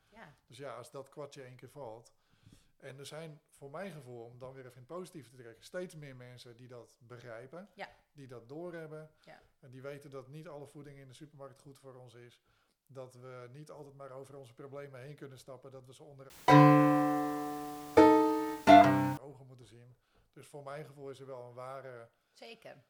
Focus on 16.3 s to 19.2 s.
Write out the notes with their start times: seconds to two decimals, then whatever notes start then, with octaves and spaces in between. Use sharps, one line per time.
16.48 D3 C5 F#5 B5
17.97 D#4 A4
18.67 G2 D4 E5 F5
18.84 C3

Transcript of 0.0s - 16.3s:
ja, Dus ja, als dat kwartje één keer valt. En er zijn voor mijn gevoel, om dan weer even in het positieve te trekken, steeds meer mensen die dat begrijpen, Ja. die dat doorhebben. Ja. En die weten dat niet alle voeding in de supermarkt goed voor ons is. Dat we niet altijd maar over onze problemen heen kunnen stappen, dat we ze onder